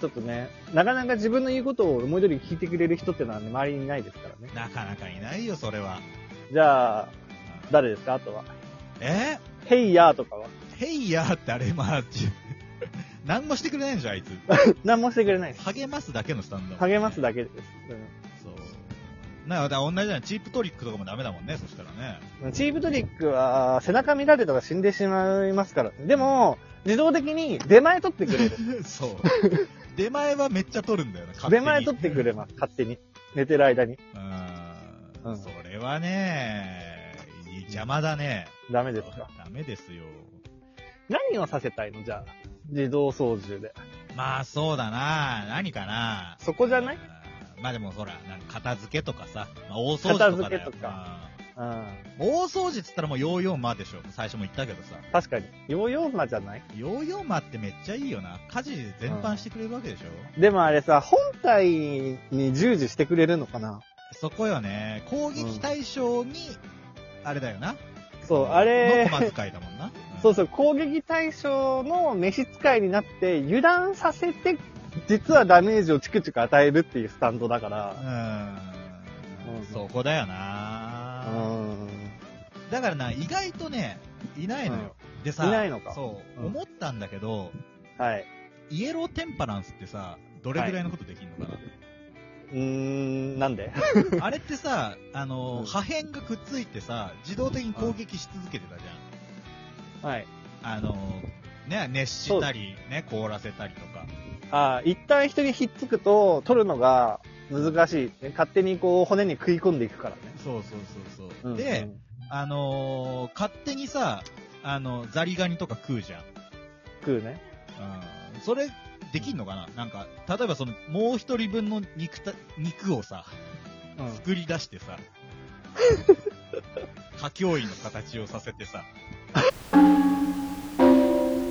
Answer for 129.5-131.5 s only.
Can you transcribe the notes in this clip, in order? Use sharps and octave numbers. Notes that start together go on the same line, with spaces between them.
F#3 C#4 D4 G#5 D6
C4 E4 F4 C5 D5